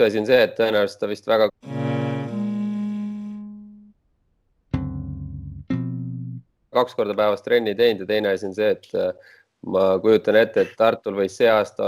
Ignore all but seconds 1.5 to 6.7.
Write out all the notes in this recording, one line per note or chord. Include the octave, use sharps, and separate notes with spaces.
A#2 C#3
G#3
C#2 F#2 D3 C4
B2 F3 C4